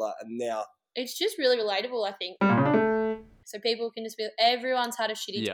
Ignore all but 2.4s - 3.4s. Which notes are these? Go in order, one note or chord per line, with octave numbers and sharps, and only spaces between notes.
G3
A#2
C#3
D4
A3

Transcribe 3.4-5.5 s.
So people can just be everyone's had a shitty Yeah.